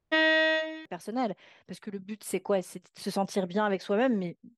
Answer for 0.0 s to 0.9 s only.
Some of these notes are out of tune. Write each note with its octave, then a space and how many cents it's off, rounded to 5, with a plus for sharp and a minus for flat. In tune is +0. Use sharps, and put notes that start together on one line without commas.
D#4 +30